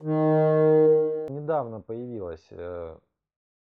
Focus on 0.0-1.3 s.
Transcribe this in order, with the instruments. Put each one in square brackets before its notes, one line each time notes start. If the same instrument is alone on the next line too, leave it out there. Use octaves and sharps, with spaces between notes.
[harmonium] D#3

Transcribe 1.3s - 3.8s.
недавно появилось. Э,